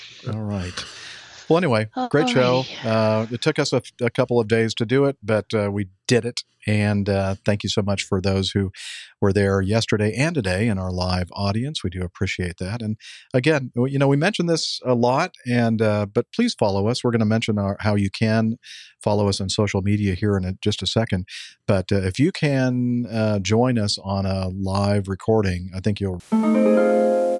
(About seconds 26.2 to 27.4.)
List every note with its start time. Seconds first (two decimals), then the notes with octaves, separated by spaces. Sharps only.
26.32 A3
26.43 D#4
26.54 C4
26.66 G#4
26.77 F4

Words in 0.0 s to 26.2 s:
All right. Well, anyway, great show. Uh, it took us a, a couple of days to do it, but uh, we did it. And uh, thank you so much for those who were there yesterday and today in our live audience. We do appreciate that. And again, you know, we mentioned this a lot, and uh, but please follow us. We're going to mention our, how you can follow us on social media here in a, just a second. But uh, if you can uh, join us on a live recording, I think you'll